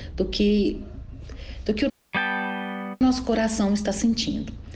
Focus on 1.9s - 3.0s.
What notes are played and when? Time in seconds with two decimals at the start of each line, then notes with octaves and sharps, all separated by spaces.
2.15 G3 B3 G5 A5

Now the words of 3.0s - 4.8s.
nosso coração está sentindo.